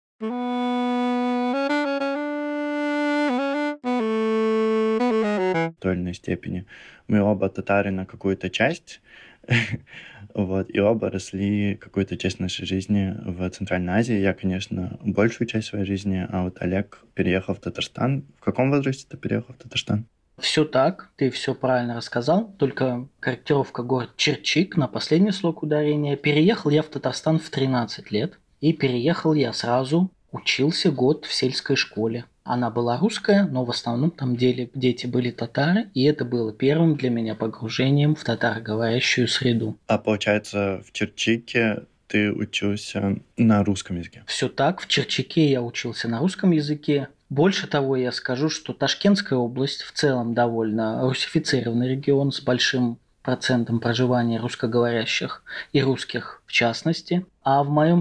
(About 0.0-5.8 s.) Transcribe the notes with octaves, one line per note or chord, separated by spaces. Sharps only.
A3
B3
C#4
D4
C#4
C#4
D4
B3
C#4
D4
B3
A3
B3
A3
G#3
F#3
E3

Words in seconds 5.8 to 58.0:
той или иной степени. Мы оба татары на какую-то часть, Вот, и оба росли какую-то часть нашей жизни в Центральной Азии. Я, конечно, большую часть своей жизни, а вот Олег переехал в Татарстан. В каком возрасте ты переехал в Татарстан? Все так, ты все правильно рассказал, только корректировка город Черчик на последний слог ударения. Переехал я в Татарстан в 13 лет, и переехал я сразу, учился год в сельской школе. Она была русская, но в основном там деле дети были татары, и это было первым для меня погружением в татароговорящую среду. А получается, в Черчике ты учился на русском языке? Все так, в Черчике я учился на русском языке, больше того, я скажу, что Ташкентская область в целом довольно русифицированный регион с большим процентом проживания русскоговорящих и русских в частности. А в моем